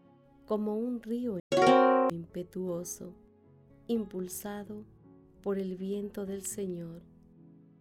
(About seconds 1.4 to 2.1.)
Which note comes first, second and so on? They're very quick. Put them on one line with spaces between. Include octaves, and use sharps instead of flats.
C#5 F#4 A#4 C4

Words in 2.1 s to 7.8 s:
impetuoso, impulsado por el viento del Señor.